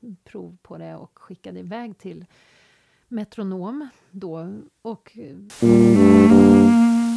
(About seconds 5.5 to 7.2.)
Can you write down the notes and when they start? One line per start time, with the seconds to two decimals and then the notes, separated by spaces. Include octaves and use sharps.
5.62 A#2 G3
5.96 G2 A3
6.30 G2 A#3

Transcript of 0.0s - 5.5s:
prov på det och skickade iväg till Metronom då. Och